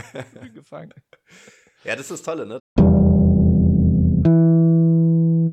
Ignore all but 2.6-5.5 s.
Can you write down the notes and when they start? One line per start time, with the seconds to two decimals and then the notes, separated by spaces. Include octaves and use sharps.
2.78 F1 E2 G3
4.25 E3